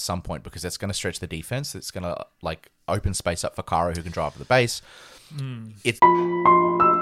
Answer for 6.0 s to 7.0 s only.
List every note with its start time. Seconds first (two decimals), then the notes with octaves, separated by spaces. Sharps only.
6.02 F3 B5
6.45 F3 C6
6.80 E6